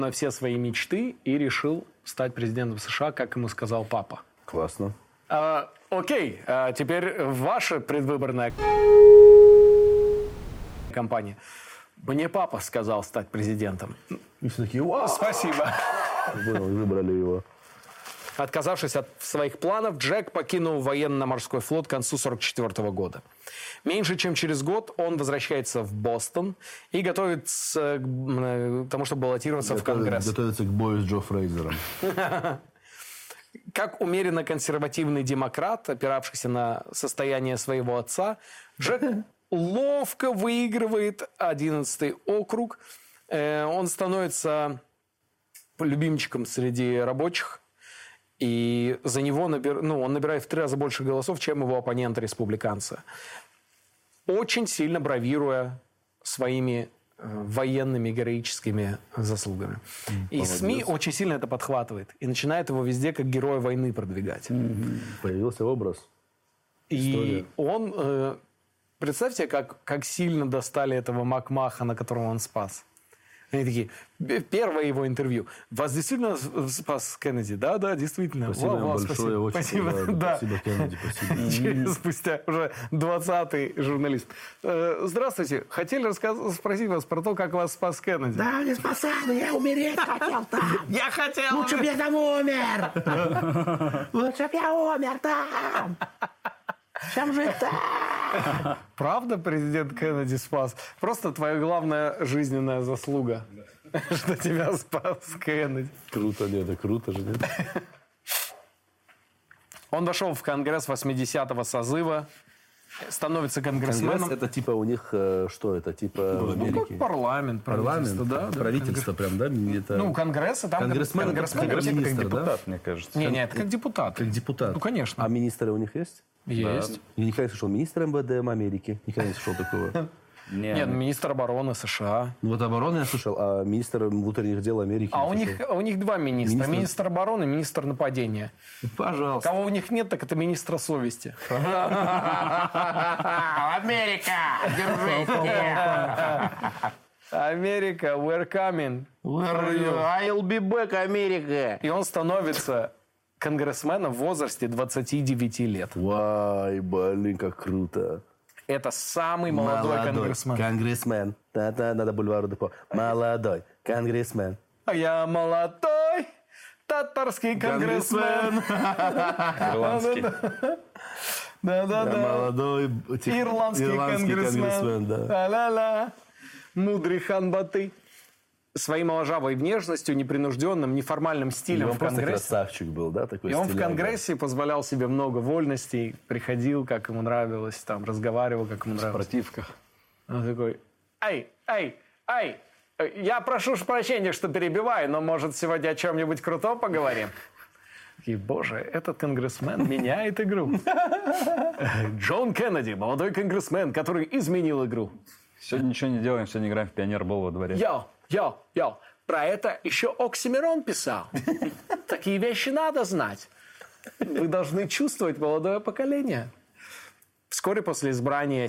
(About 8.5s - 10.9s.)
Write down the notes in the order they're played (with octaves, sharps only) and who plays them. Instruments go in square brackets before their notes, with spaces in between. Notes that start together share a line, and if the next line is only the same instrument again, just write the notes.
[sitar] G#4 A#4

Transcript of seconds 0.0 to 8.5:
на все свои мечты и решил стать президентом США, как ему сказал папа. Классно. А, окей, а теперь ваша предвыборная